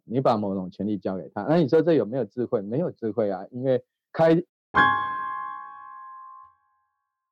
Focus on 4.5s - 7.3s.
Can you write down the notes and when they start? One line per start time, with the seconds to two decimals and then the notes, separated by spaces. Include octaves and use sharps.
4.74 G#5 C6 C#6 G6 G#6